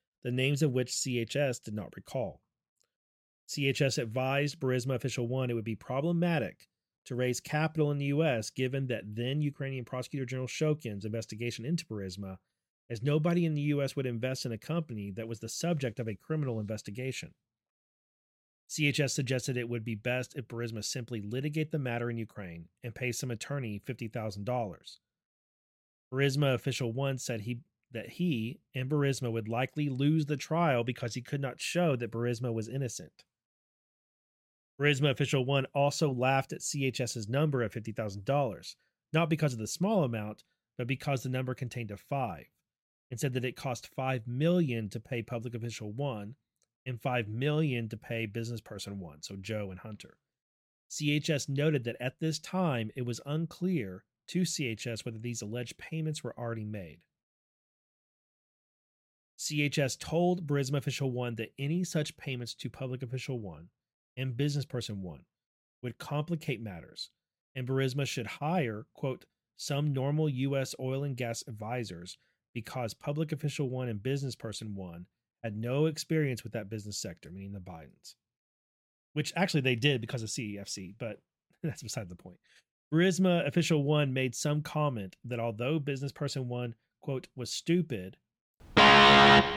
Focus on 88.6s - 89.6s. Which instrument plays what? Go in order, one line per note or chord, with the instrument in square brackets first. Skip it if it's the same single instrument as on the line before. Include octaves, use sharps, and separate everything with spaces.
[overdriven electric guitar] G#3 F4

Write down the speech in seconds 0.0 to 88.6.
the names of which CHS did not recall. CHS advised Burisma official one it would be problematic to raise capital in the U.S., given that then Ukrainian Prosecutor General Shokin's investigation into Burisma, as nobody in the U.S. would invest in a company that was the subject of a criminal investigation. CHS suggested it would be best if Burisma simply litigate the matter in Ukraine and pay some attorney $50,000. Burisma official one said he that he and Burisma would likely lose the trial because he could not show that Burisma was innocent. Burisma official one also laughed at CHS's number of $50,000, not because of the small amount, but because the number contained a 5, and said that it cost 5 million to pay public official 1 and 5 million to pay business person 1, so Joe and Hunter. CHS noted that at this time it was unclear to CHS whether these alleged payments were already made. CHS told Burisma official 1 that any such payments to public official 1 and business person one would complicate matters, and Burisma should hire, quote, some normal U.S. oil and gas advisors because public official one and business person one had no experience with that business sector, meaning the Bidens. Which actually they did because of CEFC, but that's beside the point. Burisma official one made some comment that although business person one, quote, was stupid